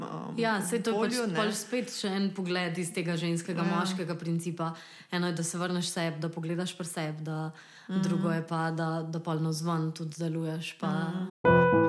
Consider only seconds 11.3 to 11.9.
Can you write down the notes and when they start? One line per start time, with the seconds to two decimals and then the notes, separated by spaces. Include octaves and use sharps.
11.44 F2 C3 F3 B4
11.72 A2 E3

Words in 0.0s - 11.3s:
Um, ja, se to pač, pač spet še en pogled iz tega ženskega, ja. moškega principa. Eno je, da se vrneš sebi, da pogledaš pri sebi, mm. drugo je pa, da, da polno zvon tudi deluješ, pa mm.